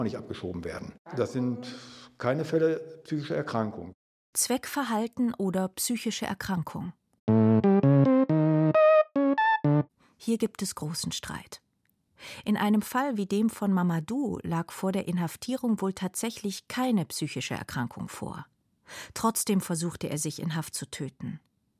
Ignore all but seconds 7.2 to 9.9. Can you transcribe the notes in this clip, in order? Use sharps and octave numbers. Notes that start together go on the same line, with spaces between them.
A2
G3
C#3
C4
D#3
D#5
C#4
A5
D3